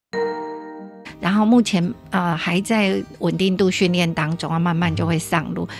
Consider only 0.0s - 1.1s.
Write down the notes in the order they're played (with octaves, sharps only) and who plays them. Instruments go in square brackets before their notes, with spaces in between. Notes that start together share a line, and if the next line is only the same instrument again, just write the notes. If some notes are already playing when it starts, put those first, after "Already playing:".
[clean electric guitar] G3 A#3 D#4 [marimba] A#4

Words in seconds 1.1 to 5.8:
然后目前呃还在稳定度训练当中啊，慢慢就会上路。